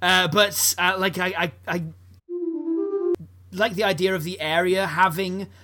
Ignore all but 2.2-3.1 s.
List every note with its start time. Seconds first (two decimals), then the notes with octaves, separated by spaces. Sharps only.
2.28 F4
2.40 E4
2.52 D4
2.64 E4
2.76 G4
2.89 G4
2.99 F4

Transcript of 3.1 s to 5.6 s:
like the idea of the area having